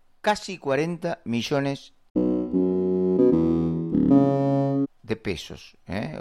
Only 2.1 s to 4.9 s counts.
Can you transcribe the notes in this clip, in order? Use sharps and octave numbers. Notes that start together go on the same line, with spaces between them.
B1
F#2
B2
E2
D1
C#3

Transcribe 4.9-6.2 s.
de pesos. ¿eh?